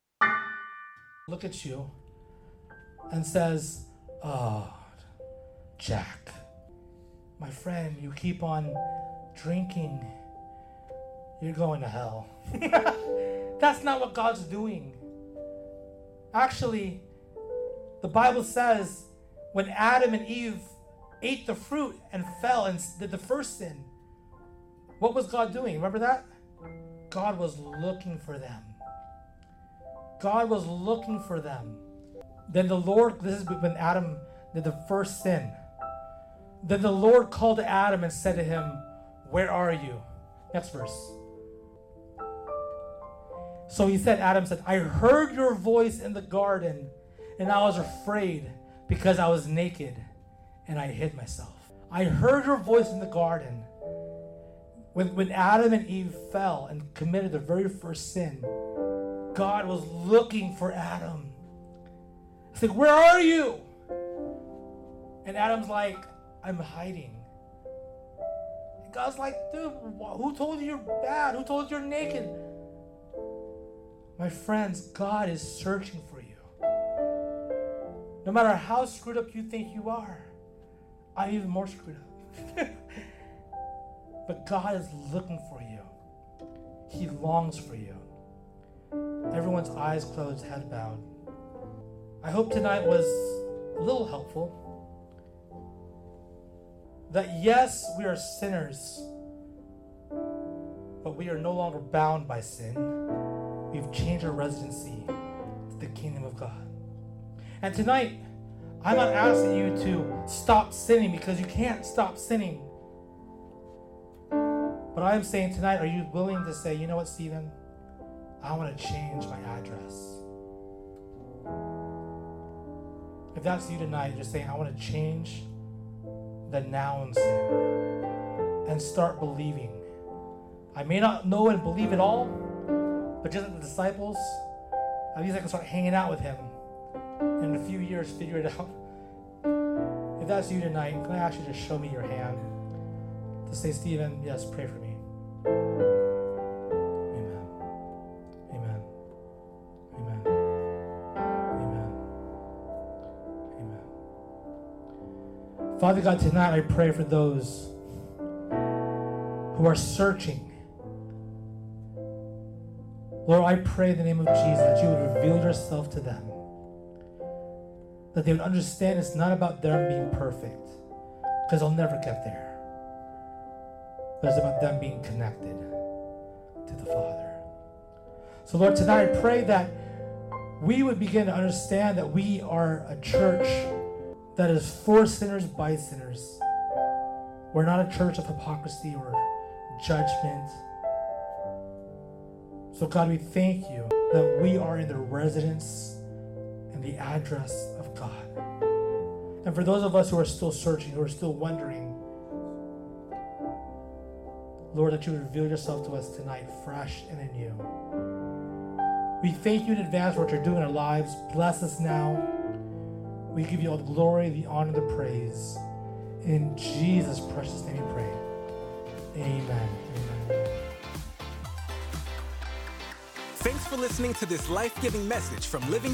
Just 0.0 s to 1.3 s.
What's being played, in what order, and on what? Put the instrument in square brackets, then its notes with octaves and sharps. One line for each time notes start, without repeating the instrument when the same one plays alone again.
[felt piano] D6 F#6 A6 A#6 C7